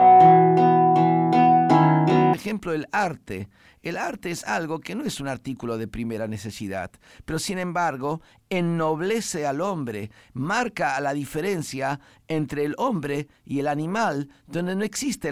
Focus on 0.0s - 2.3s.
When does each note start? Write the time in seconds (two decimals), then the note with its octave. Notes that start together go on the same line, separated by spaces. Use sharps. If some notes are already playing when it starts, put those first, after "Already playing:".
Already playing: B2 F#3 B3
0.20 E3
0.57 B3
0.96 E3
1.33 B3
1.69 D#3 C#4 E4
2.07 F#3 B3